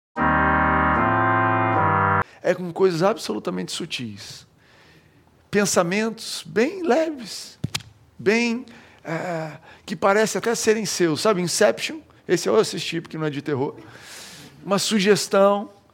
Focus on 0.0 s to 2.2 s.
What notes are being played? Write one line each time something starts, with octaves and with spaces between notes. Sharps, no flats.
D#2 D#3 G3 C4 D#4
A2 F3 C4 F4
G2 D#3 G3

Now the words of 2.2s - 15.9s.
é com coisas absolutamente sutis. Pensamentos bem leves, bem. É, que parecem até serem seus, sabe? Inception, esse eu assisti porque não é de terror. Uma sugestão,